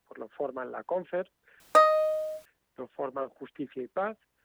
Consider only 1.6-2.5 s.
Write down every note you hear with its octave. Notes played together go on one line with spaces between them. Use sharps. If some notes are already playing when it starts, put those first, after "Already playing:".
D#5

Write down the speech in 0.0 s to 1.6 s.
Pues lo forman la CONFER,